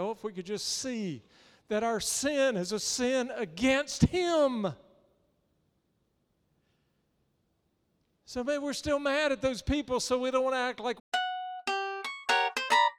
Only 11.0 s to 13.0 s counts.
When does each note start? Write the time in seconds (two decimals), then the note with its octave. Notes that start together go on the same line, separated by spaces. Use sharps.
11.14 F#5
11.67 G4
12.04 C#6
12.29 G4 A#4 C#5 F#5
12.57 C5
12.70 D5 A#5 B5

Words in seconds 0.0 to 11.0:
Oh, if we could just see that our sin is a sin against Him. So maybe we're still mad at those people, so we don't want to act like